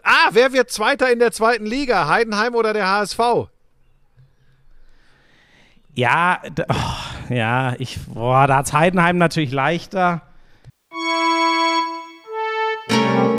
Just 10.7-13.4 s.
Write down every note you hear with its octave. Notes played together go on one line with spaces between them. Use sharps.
E4 C#6
A4
C3 G3 A3 C#4 A#4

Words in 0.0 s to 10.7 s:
Ah, wer wird Zweiter in der zweiten Liga? Heidenheim oder der HSV? Ja, oh, ja, ich, boah, da hat Heidenheim natürlich leichter.